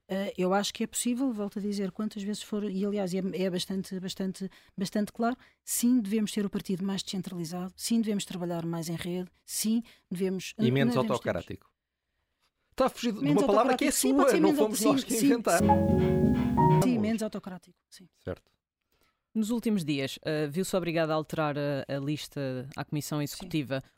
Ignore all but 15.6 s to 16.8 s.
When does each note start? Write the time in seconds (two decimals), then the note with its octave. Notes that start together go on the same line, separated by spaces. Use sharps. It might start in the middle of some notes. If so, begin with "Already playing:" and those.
Already playing: F#2 E3 G#3 C#5
15.69 G#5
15.86 D#2 C#3 F#3
16.22 C#2 B2 G#3
16.57 D#3 F#3 A#5